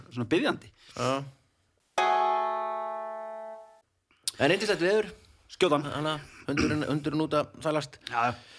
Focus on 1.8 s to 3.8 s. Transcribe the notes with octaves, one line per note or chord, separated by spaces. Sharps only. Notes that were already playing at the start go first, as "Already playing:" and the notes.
A3 F#4 G#4 G#5